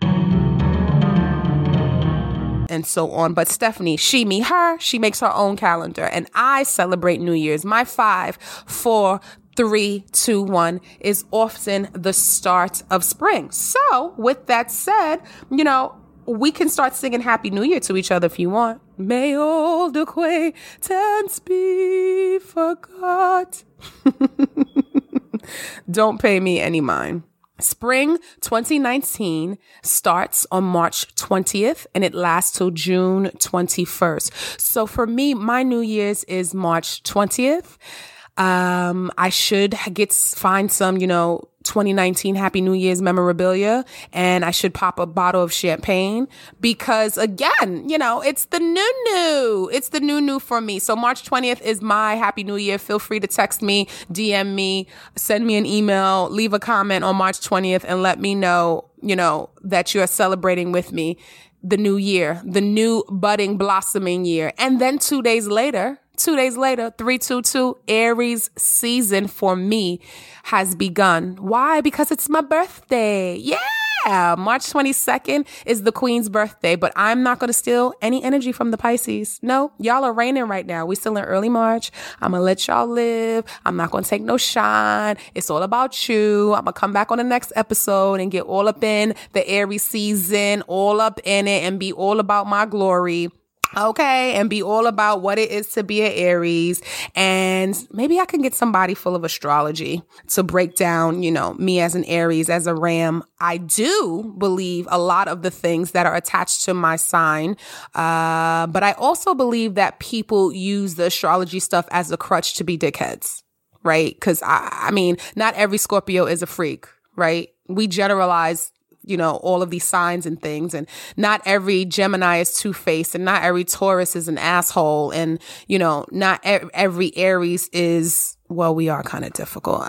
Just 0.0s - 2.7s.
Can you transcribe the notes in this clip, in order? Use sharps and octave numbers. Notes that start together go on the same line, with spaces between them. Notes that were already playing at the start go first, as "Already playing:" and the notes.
F#2 D3 E3 F#3
C#2 C3
D#2 D3 E3 F#3
F#3 G#3
D2 D3
F3 G3
D2 D3 D#3 F3
F2 D3
F#3
F2 C3 D#3 F3
C2 A#2 D#3
C2 A#2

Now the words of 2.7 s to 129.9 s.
and so on. But Stephanie, she, me, her, she makes her own calendar. And I celebrate New Year's. My five, four, three, two, one is often the start of spring. So with that said, you know, we can start singing Happy New Year to each other if you want. May old acquaintance be forgot. Don't pay me any mind. Spring 2019 starts on March 20th and it lasts till June 21st. So for me, my New Year's is March 20th. Um, I should get, find some, you know, 2019 Happy New Year's memorabilia and I should pop a bottle of champagne because again, you know, it's the new new. It's the new new for me. So March 20th is my Happy New Year. Feel free to text me, DM me, send me an email, leave a comment on March 20th and let me know, you know, that you're celebrating with me the new year, the new budding blossoming year. And then 2 days later, Two days later, 322 Aries season for me has begun. Why? Because it's my birthday. Yeah. March 22nd is the queen's birthday, but I'm not going to steal any energy from the Pisces. No, y'all are reigning right now. We still in early March. I'm going to let y'all live. I'm not going to take no shine. It's all about you. I'm going to come back on the next episode and get all up in the Aries season, all up in it and be all about my glory. Okay, and be all about what it is to be an Aries. And maybe I can get somebody full of astrology to break down, you know, me as an Aries, as a Ram. I do believe a lot of the things that are attached to my sign. Uh, but I also believe that people use the astrology stuff as a crutch to be dickheads, right? Cause I, I mean, not every Scorpio is a freak, right? We generalize you know, all of these signs and things. And not every Gemini is two faced and not every Taurus is an asshole. And, you know, not e- every Aries is, well, we are kind of difficult.